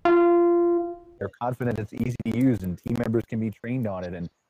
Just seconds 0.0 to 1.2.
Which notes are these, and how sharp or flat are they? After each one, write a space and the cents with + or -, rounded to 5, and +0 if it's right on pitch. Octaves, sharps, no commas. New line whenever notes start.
F4 -20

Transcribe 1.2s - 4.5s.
they're confident it's easy to use and team members can be trained on it, and